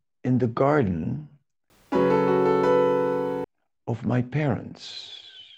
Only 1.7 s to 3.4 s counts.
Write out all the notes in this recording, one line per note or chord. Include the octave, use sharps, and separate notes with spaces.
C#3 F#3 C#4 B4
A4
F#4
A4
B4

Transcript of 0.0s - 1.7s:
in the garden